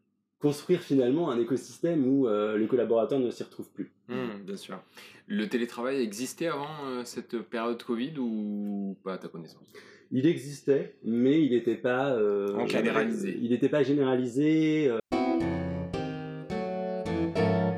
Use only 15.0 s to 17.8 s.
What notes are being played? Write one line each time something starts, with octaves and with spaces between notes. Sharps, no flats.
B3 C4 E4 F#4
F2 C#3
D#3 C4 G4
F#3 A3
F2 E3 A3
G#2 F3 C#4 A4 A#4 E5